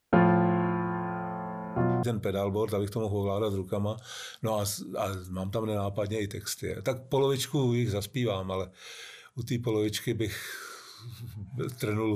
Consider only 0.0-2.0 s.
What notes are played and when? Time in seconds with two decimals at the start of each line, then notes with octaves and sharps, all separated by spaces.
0.13 A2 F3 F4
1.76 B2 F#3 F4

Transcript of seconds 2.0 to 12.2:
ten pedalboard, abych to mohl ovládat rukama. No a, a mám tam nenápadně i texty. Tak polovičku jich zaspívám, ale u té polovičky bych trnul